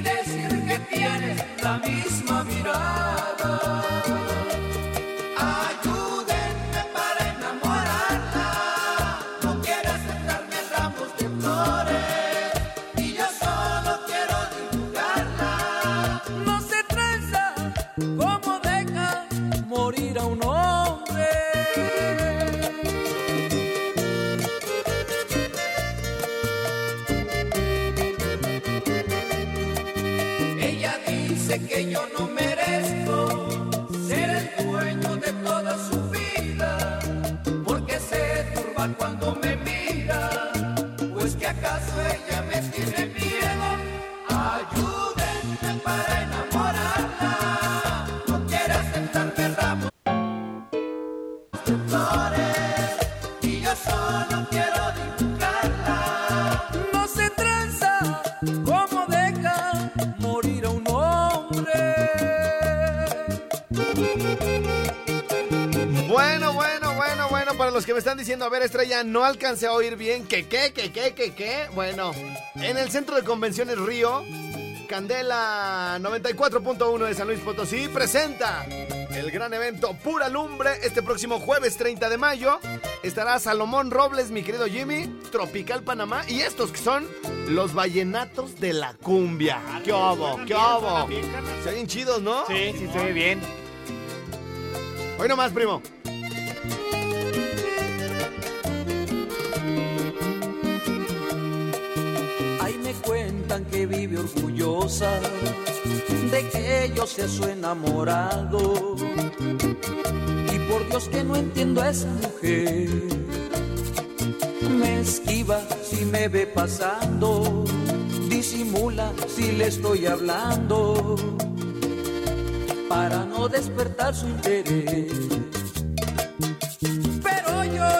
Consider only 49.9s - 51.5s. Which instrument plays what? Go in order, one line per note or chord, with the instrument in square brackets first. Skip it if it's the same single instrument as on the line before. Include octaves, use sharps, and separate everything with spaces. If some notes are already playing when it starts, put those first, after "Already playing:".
[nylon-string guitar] A2 C4 F#4 [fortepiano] C#5 F5 G5
[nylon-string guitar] D#4 A4 B4